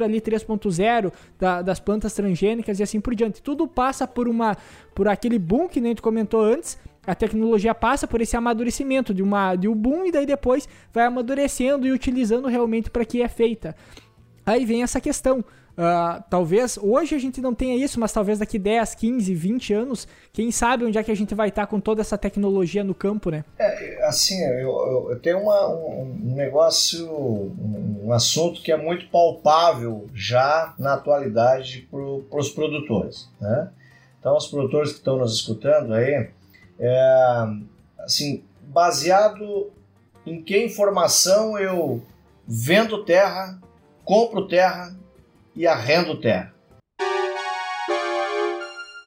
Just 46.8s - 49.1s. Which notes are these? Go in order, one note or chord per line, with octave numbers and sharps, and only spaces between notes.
F#4 G4 D5 G#5 A#5
F#5 G#5 A#5 C#6
F4 G#4 D5 G5 C#6
F6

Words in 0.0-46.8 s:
ali 3.0, da, das plantas transgênicas e assim por diante. Tudo passa por, uma, por aquele boom que nem tu comentou antes a tecnologia passa por esse amadurecimento de, uma, de um boom e daí depois vai amadurecendo e utilizando realmente para que é feita. Aí vem essa questão. Uh, talvez hoje a gente não tenha isso, mas talvez daqui 10, 15, 20 anos, quem sabe onde é que a gente vai estar com toda essa tecnologia no campo, né? É, assim, eu, eu tenho uma, um negócio, um assunto que é muito palpável já na atualidade para os produtores, né? Então, os produtores que estão nos escutando aí, é, assim, baseado em que informação eu vendo terra, compro terra e arrendo terra.